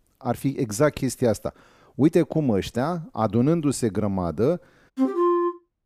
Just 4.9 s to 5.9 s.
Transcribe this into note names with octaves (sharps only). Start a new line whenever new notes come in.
C4
G4
F4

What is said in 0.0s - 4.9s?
ar fi exact chestia asta. Uite cum ăștia, adunându-se grămadă,